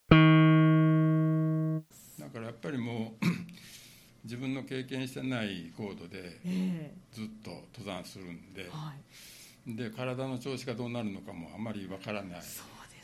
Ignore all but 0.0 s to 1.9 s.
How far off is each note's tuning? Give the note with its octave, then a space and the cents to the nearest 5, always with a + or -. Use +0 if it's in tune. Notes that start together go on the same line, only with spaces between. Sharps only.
D#3 +25